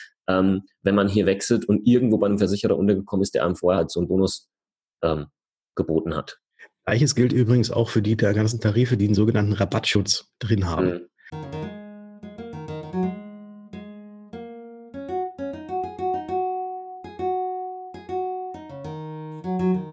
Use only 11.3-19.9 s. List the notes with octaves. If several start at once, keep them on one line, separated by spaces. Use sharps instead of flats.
D#3
C#3
D#3
G#3
G#3
A#3
D#3
D#3
D#3
F#3
G#3
G#3
A#3
C#4
F#4
C#4
D#4
F#4
G#4
F#4
D#4
F#4
G#4
F#4
G#4
F#4
D#4
C#3
D#3
F#3
F#3
D#3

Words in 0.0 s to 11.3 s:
ähm, wenn man hier wechselt und irgendwo bei einem Versicherer untergekommen ist, der einem vorher halt so einen Bonus ähm, geboten hat. Gleiches gilt übrigens auch für die der ganzen Tarife, die einen sogenannten Rabattschutz drin haben. Mhm.